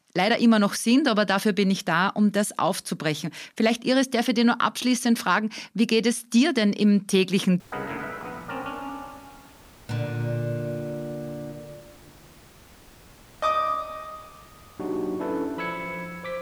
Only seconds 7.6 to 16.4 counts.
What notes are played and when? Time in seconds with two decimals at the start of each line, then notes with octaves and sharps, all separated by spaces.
7.72 C2 C#3 A#4 B4 D#5 F#5
7.87 G#1 A2 D3 E4 A#4
8.00 B4 E5
8.21 A#1 B3
8.48 C4 C#4 A#4 D5
8.66 C#4 D4
9.89 A#2 D3
13.42 D#5 D6 D#6
14.80 F#3 A#3 D4 D#4 F#4 G4
15.19 C#4 D4 E4 A4 B4
15.58 F3 B5 E6 G#6 C#7
16.24 C5 D6 B6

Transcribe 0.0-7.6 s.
leider immer noch sind, aber dafür bin ich da, um das aufzubrechen. Vielleicht, Iris, darf ich dir nur abschließend fragen, wie geht es dir denn im täglichen